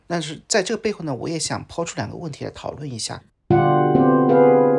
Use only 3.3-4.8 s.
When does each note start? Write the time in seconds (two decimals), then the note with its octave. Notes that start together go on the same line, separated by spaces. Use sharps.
3.50 B2 D3 G3 F4 G4 F#5
3.95 B3 C4 G4 C5
4.29 B3 G#4 B4 F5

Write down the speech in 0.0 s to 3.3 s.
但是在这个背后呢，我也想抛出两个问题来讨论一下。